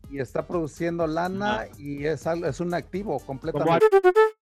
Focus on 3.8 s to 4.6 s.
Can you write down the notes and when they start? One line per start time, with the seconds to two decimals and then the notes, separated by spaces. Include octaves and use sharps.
3.81 A4
3.92 G4
4.04 F#4
4.15 A4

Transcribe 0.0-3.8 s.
Y está produciendo lana y es, es un activo completamente.